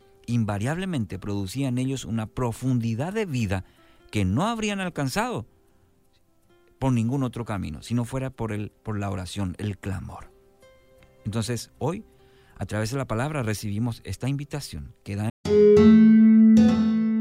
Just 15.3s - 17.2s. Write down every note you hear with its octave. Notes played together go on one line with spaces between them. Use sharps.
G#3
A3
B3
A3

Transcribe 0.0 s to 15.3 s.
invariablemente producía en ellos una profundidad de vida que no habrían alcanzado por ningún otro camino, si no fuera por, el, por la oración, el clamor. Entonces, hoy, a través de la palabra, recibimos esta invitación que da